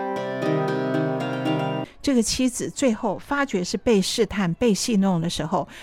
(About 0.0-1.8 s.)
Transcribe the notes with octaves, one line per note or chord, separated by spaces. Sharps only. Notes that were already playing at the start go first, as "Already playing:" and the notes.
Already playing: G3 C4 C5
C3 D5
D#3 G3 D#5
C3 G5
D#3 G3
C3 F5
G5
D#3 G3 F5
F5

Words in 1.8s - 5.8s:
这个妻子最后发觉是被试探、被戏弄的时候，